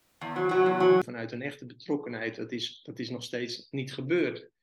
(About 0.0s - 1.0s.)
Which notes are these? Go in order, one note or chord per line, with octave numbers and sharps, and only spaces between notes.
E2
F#3
F#3
E2
F#3